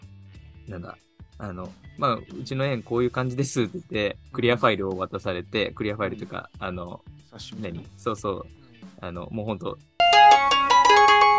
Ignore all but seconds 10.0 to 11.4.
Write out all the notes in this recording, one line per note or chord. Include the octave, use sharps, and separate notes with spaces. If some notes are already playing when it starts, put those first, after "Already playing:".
Already playing: F5
G#4
C#4 C#6
C#4
C#4 B5
G#4 B5
C#6
G#4
C#6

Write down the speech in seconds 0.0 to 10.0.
なんだ、あの、まあ、うちの園こういう感じですって言って、クリアファイルを渡されて、クリアファイルというか、あの、何？そうそう、あの、もうほんと、